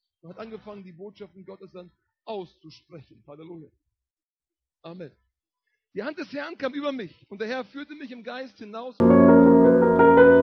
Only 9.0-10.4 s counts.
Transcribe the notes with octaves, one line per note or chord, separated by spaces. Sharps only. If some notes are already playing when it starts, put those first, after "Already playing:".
Already playing: F#2 F3 A#3
C#5
A#4
A#4
B4
A#4
A#4
B4